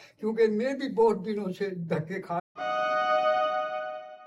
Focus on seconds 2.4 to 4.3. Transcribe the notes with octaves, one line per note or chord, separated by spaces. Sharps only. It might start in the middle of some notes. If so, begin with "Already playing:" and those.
D#5 F#5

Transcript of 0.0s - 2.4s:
क्योंकि मैं भी बहुत दिनों से धक्के खा